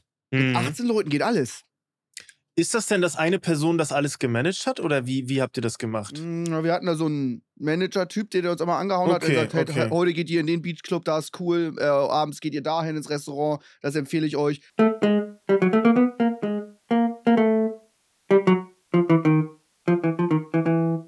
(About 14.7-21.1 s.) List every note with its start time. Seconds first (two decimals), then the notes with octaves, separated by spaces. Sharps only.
14.79 A3
15.03 G#3
15.49 G3
15.62 F#3
15.73 A3
15.85 A#3
15.96 B3
16.20 A#3
16.43 G#3
16.91 A#3
17.27 A#3
17.37 A3
18.31 G3
18.47 F#3
18.94 F3
19.10 E3
19.25 D#3
19.88 F3
20.04 E3
20.19 F3
20.31 D#3
20.54 E3
20.66 E3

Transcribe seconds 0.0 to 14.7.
mit Mhm. 18 Leuten geht alles. Ist das denn, dass eine Person das alles gemanagt hat oder wie, wie habt ihr das gemacht? Mm, Wir hatten da so einen Manager-Typ, der uns immer angehauen hat. Okay, Der sagt, hey, okay. heute geht ihr in den Beachclub, da ist cool. Äh, abends geht ihr dahin ins Restaurant, das empfehle ich euch.